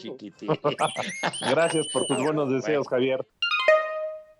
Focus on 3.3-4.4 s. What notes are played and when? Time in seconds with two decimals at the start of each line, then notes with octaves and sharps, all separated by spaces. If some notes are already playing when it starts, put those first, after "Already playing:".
3.42 F6
3.51 D#6
3.59 C6
3.68 D#5